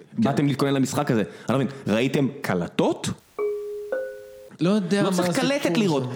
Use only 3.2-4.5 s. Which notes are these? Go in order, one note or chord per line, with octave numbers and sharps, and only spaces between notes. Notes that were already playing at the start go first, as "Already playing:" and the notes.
G#4
C5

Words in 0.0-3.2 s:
באתם להתכונן למשחק הזה. אני לא מבין, ראיתם קלטות?